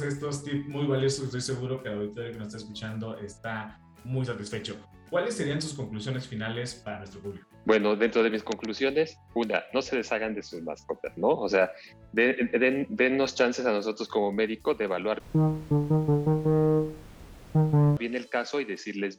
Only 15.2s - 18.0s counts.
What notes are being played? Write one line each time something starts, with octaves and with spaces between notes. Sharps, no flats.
D#3
D3
D#3
D3
D#3
D#3
D#3
D3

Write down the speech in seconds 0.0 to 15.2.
estos tips muy valiosos. Estoy seguro que el auditorio que nos está escuchando está muy satisfecho. ¿Cuáles serían sus conclusiones finales para nuestro público? Bueno, dentro de mis conclusiones, una, no se deshagan de sus mascotas, ¿no? O sea, den, dennos chances a nosotros como médico de evaluar